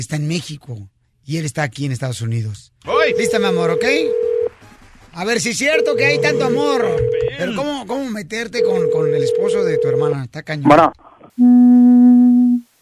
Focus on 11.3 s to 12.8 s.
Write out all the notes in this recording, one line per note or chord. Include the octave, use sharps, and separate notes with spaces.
B3